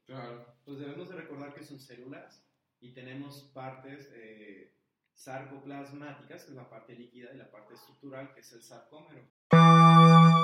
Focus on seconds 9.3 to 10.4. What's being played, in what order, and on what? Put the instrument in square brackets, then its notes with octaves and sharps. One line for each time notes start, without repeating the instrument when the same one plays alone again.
[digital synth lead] E3 [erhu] D6